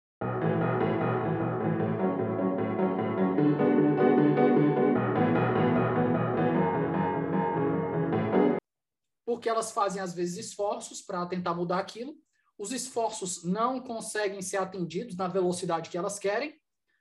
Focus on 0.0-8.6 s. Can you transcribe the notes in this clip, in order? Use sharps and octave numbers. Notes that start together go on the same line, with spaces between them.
B1
A2 E3
B1
A2 E3
B1
A2 E3
B1
A2 E3
A2
F#3 C#4
A2
F#3 C#4
A2
F#3 C#4
A2
F#3 C#4
D3
G#3 B3 D4 F#4
D3
G#3 B3 D4 F#4
D3
G#3 B3 D4 F#4
D3
G#3 B3 D4 F#4
B1
A2 E3 B3
B1
A2 E3 B3
B1
A2 E3 B3
B1
A2 E3 B3
F#2
C#3 E3
F#2
C#3 E3
F#2
C#3 E3
F#2
C#3 E3
A2
F#3 B3 D4 G#4